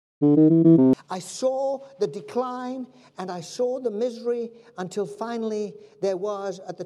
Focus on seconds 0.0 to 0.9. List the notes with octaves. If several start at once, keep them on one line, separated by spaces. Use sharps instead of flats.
D3
D#3
E3
E3
C3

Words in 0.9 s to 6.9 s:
I saw the decline and I saw the misery until finally there was at the